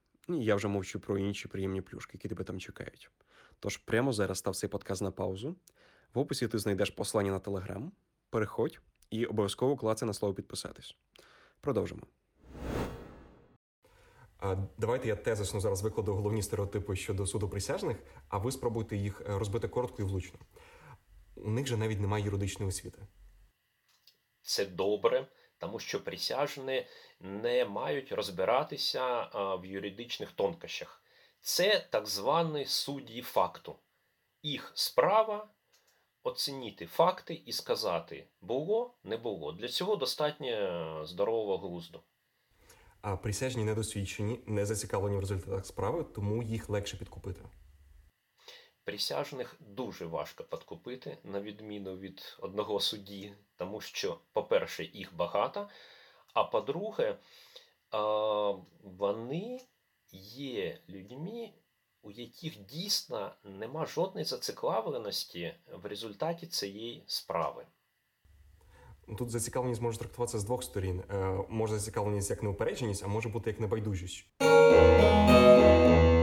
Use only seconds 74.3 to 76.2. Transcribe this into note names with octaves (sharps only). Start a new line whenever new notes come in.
C#4 A#4
E2
G#3
B2 D#5
E2
E2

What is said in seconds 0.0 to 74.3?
І я вже мовчу про інші приємні плюшки, які тебе там чекають. Тож прямо зараз став цей подкаст на паузу. В описі ти знайдеш послання на телеграм, переходь і обов'язково клацай на слово підписатись. Продовжимо. Давайте я тезисно зараз викладу головні стереотипи щодо суду присяжних, а ви спробуйте їх е, розбити коротко і влучно. У них же навіть немає юридичної освіти. Це добре, тому що присяжні не мають розбиратися в юридичних тонкощах. Це так звані судді факту. Їх справа оцінити факти і сказати, було, не було. Для цього достатньо е, здорового глузду. А присяжні недосвідчені, не зацікавлені в результатах справи, тому їх легше підкупити. Присяжних дуже важко підкупити, на відміну від одного судді, тому що, по-перше, їх багато, а по-друге, вони є людьми, у яких дійсно нема жодної зацікавленості в результаті цієї справи. Тут зацікавленість може трактуватися з двох сторін. Е, може зацікавленість як неупередженість, а може бути як небайдужість.